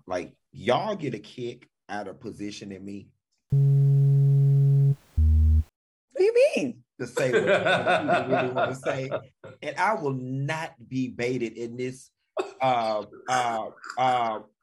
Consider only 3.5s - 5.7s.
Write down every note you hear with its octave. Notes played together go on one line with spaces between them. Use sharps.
C#3
D#2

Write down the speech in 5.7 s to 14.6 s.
What do you mean? to say what you really want to say. And I will not be baited in this uh uh uh